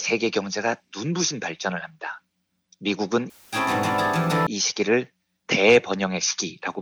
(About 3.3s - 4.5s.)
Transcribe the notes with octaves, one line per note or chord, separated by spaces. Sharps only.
A3 C4 C#4 E4 G#4 G5
G#2 B2 G3 B3 C4
B3 C4 D4 E4 D5 F5
G4 G#4 A5
E3 F3
D3 E3 G3 A4 B4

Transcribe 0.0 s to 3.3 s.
세계 경제가 눈부신 발전을 합니다. 미국은